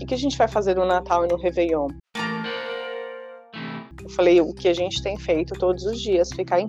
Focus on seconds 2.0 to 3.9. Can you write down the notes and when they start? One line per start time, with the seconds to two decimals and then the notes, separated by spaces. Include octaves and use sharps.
2.15 E3 A3 A#3 A#4 A5 A#5
2.44 C5 D5 F#5
3.54 C3 E3 A3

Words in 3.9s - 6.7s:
Eu falei, o que a gente tem feito todos os dias, ficar em